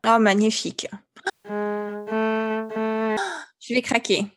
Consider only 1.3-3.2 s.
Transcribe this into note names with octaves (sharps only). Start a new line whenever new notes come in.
G#3
A3
A3